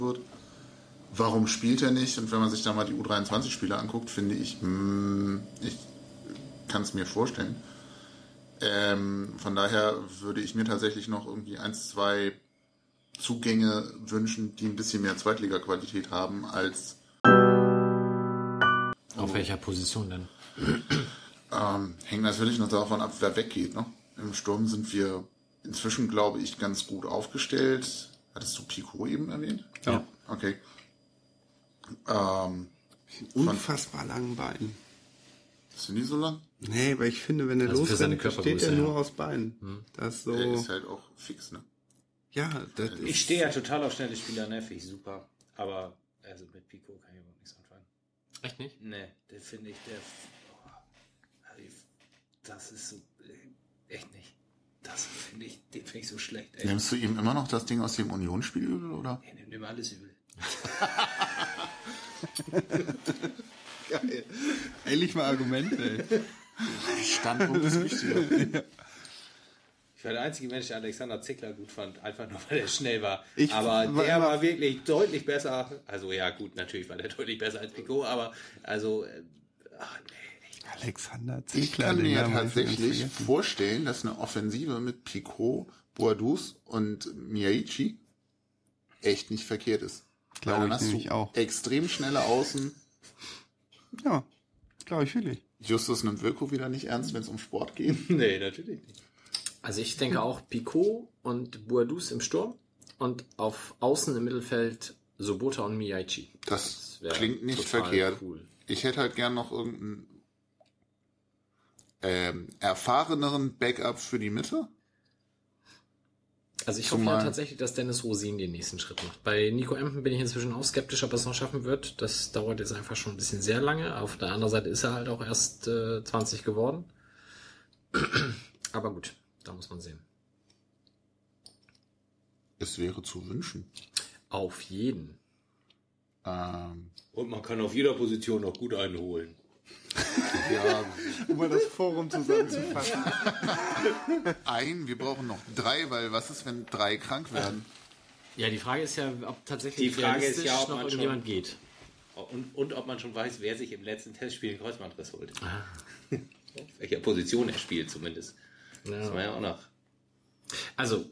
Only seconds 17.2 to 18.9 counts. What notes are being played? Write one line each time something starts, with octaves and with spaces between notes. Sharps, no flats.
B2 G3 B3 E6 G6
D6 F#6